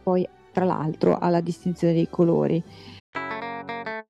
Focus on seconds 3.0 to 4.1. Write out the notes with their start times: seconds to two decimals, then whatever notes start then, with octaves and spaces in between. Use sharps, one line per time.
3.15 F#2 C#3 F#3 E4
3.31 A3
3.42 A#3
3.69 A#3
3.86 A3